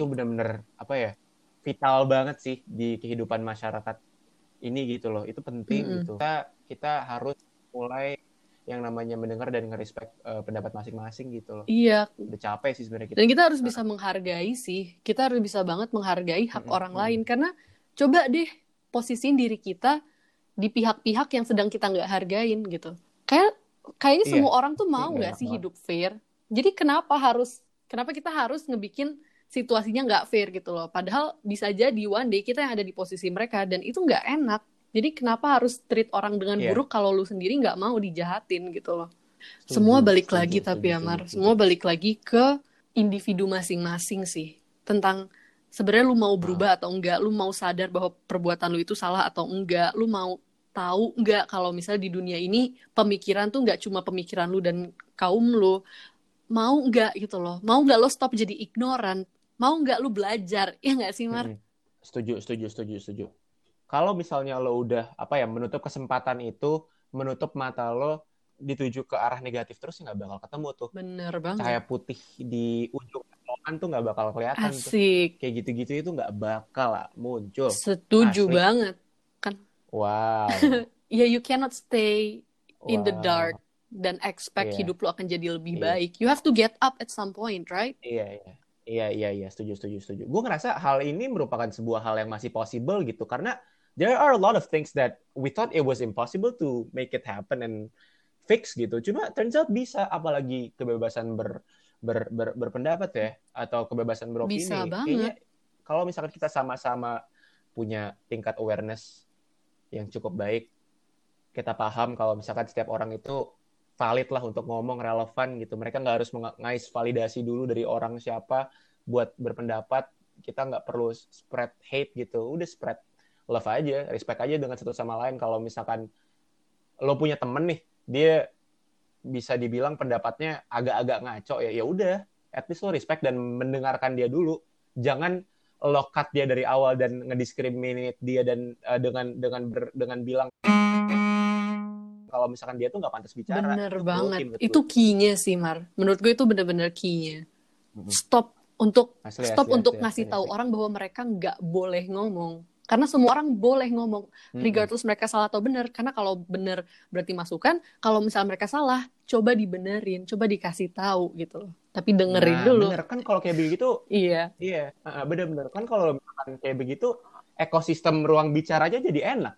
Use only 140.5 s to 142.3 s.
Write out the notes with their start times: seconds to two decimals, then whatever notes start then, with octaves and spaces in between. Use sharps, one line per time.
140.64 G#3
141.08 G#3